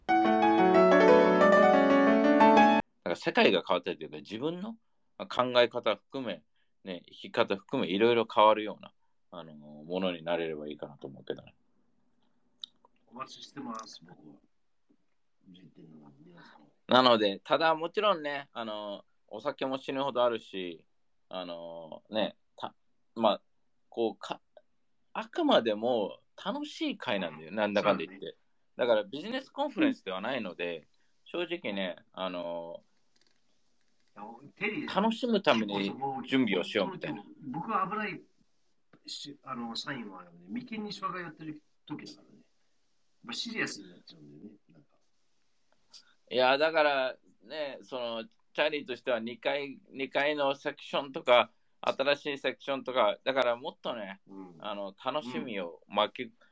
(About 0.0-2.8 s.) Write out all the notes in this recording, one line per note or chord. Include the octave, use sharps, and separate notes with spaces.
A2 F#5
A3 F#5
A2 G#5
F#3 F#5
F#3 E5
D4 C#5
A4
A3 B4
B4
F#3
G#3 D5
D5
G#3
F#5
C#4
C#4
A3
D4
A3 A5
A3 G#5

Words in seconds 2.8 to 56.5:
なんか世界が変わったりというか、自分の考え方含め、ね、生き方含め、いろいろ変わるような、あのものになれればいいかなと思うけどね。お待ちしてます、僕は。11.7皆さん。なので、ただもちろんね、あの、お酒も死ぬほどあるし、あの、ね、た、まあ、こうか、あくまでも楽しい会なんだよ、なんだかんだ言って。だから business conference ではないので、正直ね、あの、楽しむために準備をしようみたいな。僕は危ないしあのサインは、ね、眉間にシワがやってる時だからね。まあ、シリアスになっちゃうんだよね。なんか いや、だからね、その、チャーリーとしては2階、2階のセクションとか、新しいセクションとか、だからもっとね、うん、あの、楽しみを巻き、